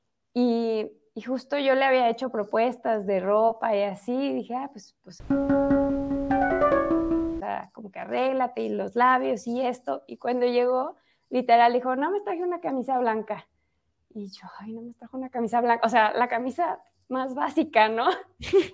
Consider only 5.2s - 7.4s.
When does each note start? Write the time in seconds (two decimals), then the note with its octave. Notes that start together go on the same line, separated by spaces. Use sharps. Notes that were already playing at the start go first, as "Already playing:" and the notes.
5.30 C#4
5.49 C#4
5.70 C#4
5.90 C#4
6.11 C#4
6.30 C#4 G5
6.41 F#5
6.50 F#4 E5
6.61 D5
6.71 E4 C#5
6.91 E4
7.11 E4